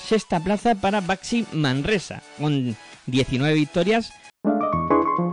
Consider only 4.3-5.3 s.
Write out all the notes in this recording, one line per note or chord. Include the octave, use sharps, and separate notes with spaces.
G#3 A3 D4 E5 F5
D#5 D6
E2 C#6
D4 E4 G#4 B4 C6 C#6
C6 C#6
F3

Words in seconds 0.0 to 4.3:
Sexta plaza para Baxi Manresa con 19 victorias